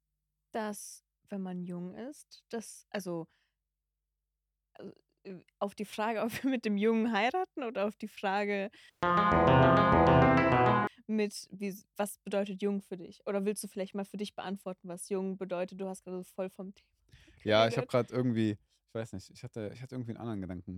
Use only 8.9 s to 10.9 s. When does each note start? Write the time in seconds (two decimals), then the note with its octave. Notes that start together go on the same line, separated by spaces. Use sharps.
9.03 F3
9.17 G#3
9.32 E2
9.47 C3
9.62 F3
9.77 G#3
9.92 E2
10.07 C3
10.22 C4
10.37 E4
10.52 B2
10.66 G#3